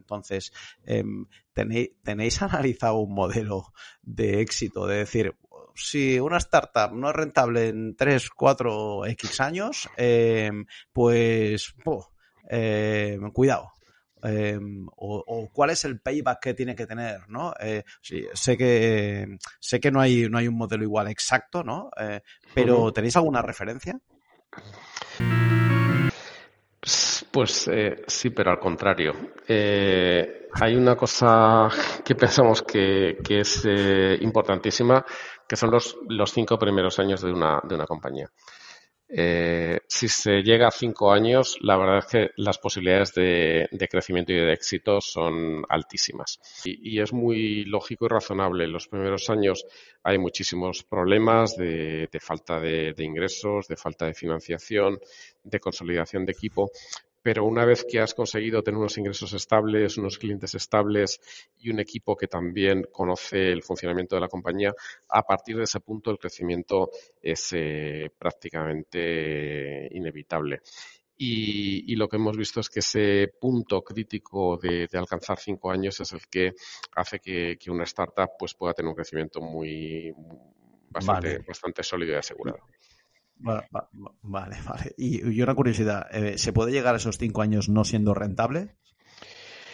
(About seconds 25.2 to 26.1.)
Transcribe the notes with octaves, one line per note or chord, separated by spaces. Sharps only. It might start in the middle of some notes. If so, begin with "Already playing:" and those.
Already playing: A#2 F3
E4
E4
C#4
C3 E3 F4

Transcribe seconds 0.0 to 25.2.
Entonces, em, ¿tenéis, ¿tenéis analizado un modelo de éxito de decir, si una startup no es rentable en 3, 4, X años, eh, pues eh, cuidado. Eh, o, o, cuál es el payback que tiene que tener, ¿no? Eh, sí, sé que sé que no hay no hay un modelo igual exacto, ¿no? Eh, pero ¿tenéis alguna referencia?